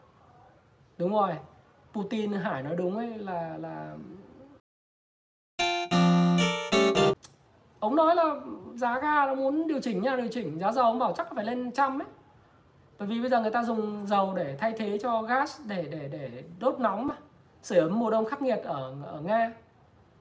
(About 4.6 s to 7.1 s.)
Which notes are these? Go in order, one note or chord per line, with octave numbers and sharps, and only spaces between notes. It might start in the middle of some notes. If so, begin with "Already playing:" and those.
F4 G5 A5
F3 C4 D4
A4 A#4 D5
G3 A3 C#4 A4 C#5
C#2 D#3 G3 F5 A5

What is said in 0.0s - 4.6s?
Đúng rồi, Putin, Hải nói đúng ấy, là là